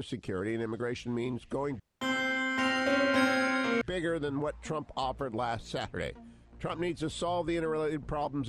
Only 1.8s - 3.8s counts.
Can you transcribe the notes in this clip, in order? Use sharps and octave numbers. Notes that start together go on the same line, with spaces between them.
C4 E6 G6 C7 G7
C4 F6 A#6 C#7 F7
C#4
C4 F6 G#6 C#7
A#3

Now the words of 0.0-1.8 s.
security and immigration means going